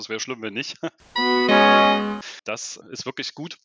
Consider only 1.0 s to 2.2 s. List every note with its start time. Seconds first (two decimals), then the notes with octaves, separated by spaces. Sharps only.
1.16 B3 F#4 B5
1.49 G#3 C#4 D#5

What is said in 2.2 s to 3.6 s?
Das ist wirklich gut.